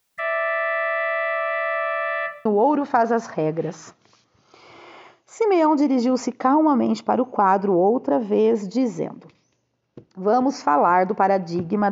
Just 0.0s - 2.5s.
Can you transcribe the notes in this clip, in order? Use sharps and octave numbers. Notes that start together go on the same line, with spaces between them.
D5 E5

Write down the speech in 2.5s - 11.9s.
o ouro faz as regras. Simeão dirigiu-se calmamente para o quadro outra vez, dizendo: Vamos falar do paradigma